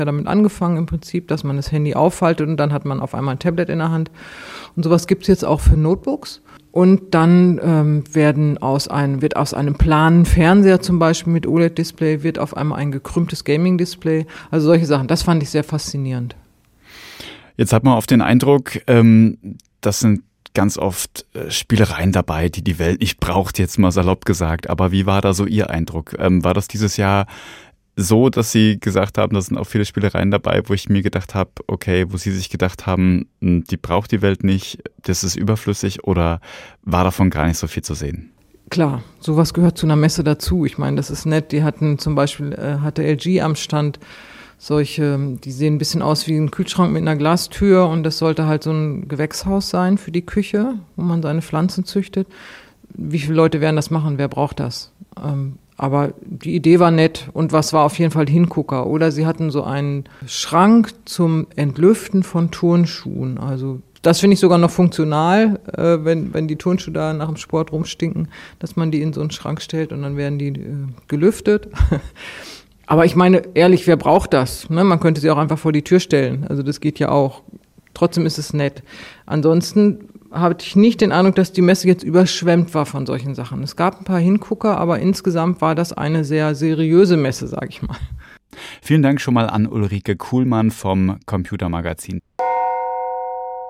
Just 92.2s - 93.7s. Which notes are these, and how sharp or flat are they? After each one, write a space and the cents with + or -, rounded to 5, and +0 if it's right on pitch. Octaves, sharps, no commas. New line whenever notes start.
C5 -45 F#5 +0 A#5 +0